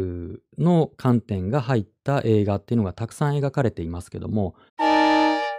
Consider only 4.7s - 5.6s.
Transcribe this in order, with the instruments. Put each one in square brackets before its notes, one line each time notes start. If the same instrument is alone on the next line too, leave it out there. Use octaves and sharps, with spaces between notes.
[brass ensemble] D#4 [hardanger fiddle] A#4 D5 [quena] G#5 [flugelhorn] A5